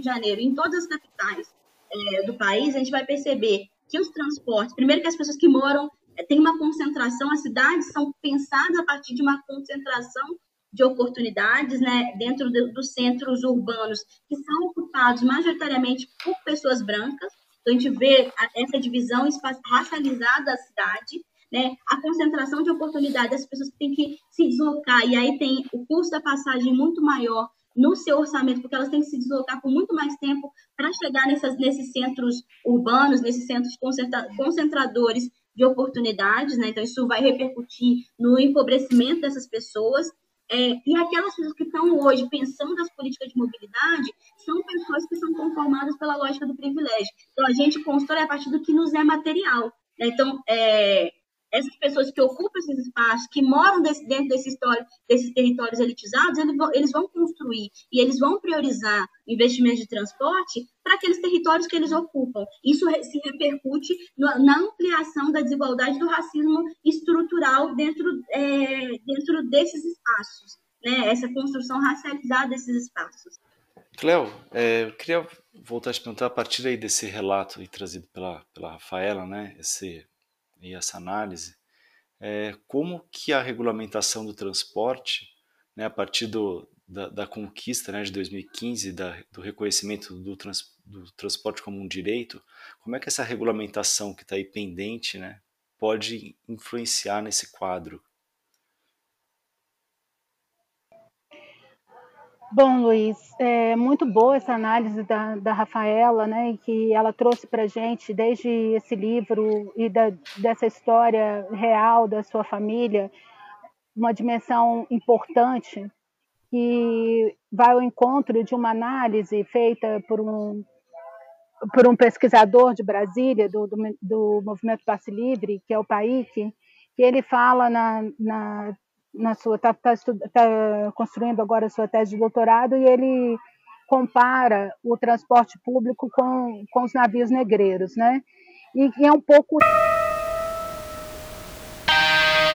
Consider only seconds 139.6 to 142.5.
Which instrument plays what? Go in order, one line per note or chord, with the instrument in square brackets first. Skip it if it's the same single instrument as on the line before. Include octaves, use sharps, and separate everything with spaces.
[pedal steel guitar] D#5 E5
[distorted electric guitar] D#4 G5 [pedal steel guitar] A#5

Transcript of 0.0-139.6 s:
Janeiro, em todas as capitais é, do país, a gente vai perceber que os transportes, primeiro que as pessoas que moram é, tem uma concentração, as cidades são pensadas a partir de uma concentração de oportunidades, né, dentro de, dos centros urbanos que são ocupados majoritariamente por pessoas brancas. Então a gente vê essa divisão racializada da cidade né? A concentração de oportunidades, as pessoas têm que se deslocar, e aí tem o custo da passagem muito maior no seu orçamento, porque elas têm que se deslocar por muito mais tempo para chegar nessas, nesses centros urbanos, nesses centros concentradores de oportunidades, né? Então, isso vai repercutir no empobrecimento dessas pessoas. É, e aquelas pessoas que estão hoje pensando nas políticas de mobilidade são pessoas que são conformadas pela lógica do privilégio. Então, a gente constrói a partir do que nos é material. Né? Então, é, essas pessoas que ocupam esses espaços, que moram desse, dentro desse história, desses territórios elitizados, eles vão, eles vão construir e eles vão priorizar investimentos de transporte para aqueles territórios que eles ocupam. Isso se repercute na ampliação da desigualdade do racismo estrutural dentro, é, dentro desses espaços, né? essa construção racializada desses espaços. Cléo, é, eu queria voltar a te perguntar a partir aí desse relato trazido pela, pela Rafaela, né, esse e essa análise, é, como que a regulamentação do transporte, né, a partir do, da, da, conquista né, de 2015, da, do reconhecimento do, trans, do, transporte como um direito, como é que essa regulamentação que está aí pendente né, pode influenciar nesse quadro Bom, Luiz, é muito boa essa análise da, da Rafaela, né, que ela trouxe para gente desde esse livro e da, dessa história real da sua família, uma dimensão importante que vai ao encontro de uma análise feita por um por um pesquisador de Brasília do, do, do movimento Passe Livre, que é o PAIC, que ele fala na, na na sua está tá, tá construindo agora a sua tese de doutorado e ele compara o transporte público com, com os navios negreiros, né? E, e, é um pouco